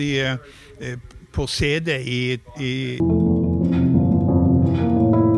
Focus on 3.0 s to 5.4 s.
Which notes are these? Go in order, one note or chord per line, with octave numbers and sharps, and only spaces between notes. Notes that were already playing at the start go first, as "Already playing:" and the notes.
Already playing: F1 E2 E3
A3
E2
E3
F2
C3
G1
G1
F2
C3
E3
A#3
A2
E4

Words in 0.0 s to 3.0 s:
i, eh, på CD i, i